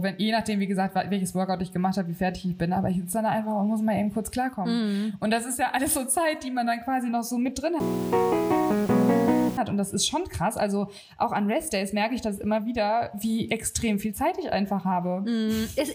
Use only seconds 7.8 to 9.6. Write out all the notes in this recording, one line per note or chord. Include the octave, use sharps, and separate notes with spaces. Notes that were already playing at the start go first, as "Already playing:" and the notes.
Already playing: B2 F#3 E4 G#4
F#4 A#4
E4 G#4
D#4 F#4
G#3
B2 F#3 G#3 B3
A#3 C#4
B3 D#4